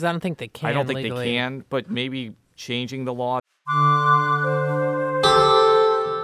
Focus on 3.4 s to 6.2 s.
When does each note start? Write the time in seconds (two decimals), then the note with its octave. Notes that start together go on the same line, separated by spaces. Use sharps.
3.67 D3 C6 D6 F#6
4.45 C5
5.24 G4 A4